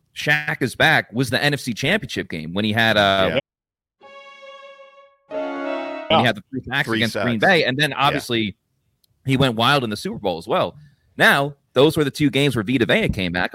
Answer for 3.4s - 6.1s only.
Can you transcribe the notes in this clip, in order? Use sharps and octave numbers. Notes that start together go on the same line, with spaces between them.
C#5 G#5
C#4 F4 A4 C#5 D#5 F5 F#5
D#4 E5